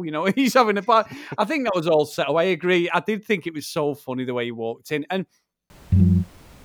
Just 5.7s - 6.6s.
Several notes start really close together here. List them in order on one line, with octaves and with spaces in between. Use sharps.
F#2 G3 F3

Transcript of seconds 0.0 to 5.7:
You know, he's having a bad. I think that was all set away. I agree. I did think it was so funny the way he walked in, and